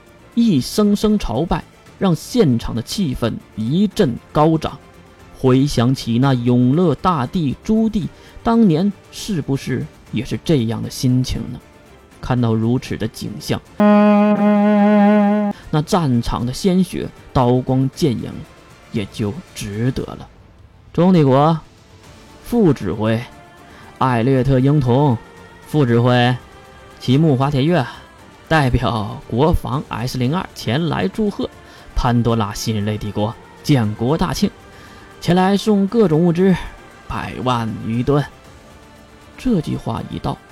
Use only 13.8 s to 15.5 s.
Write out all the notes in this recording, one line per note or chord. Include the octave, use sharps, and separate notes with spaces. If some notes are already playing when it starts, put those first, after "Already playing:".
Already playing: G#3
G#3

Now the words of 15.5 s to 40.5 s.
那战场的鲜血、刀光剑影，也就值得了。中帝国副指挥艾略特婴童，副指挥齐木滑铁月，代表国防 S 零二前来祝贺 潘多拉新人类帝国建国大庆，前来送各种物资。百万余吨。这句话一到，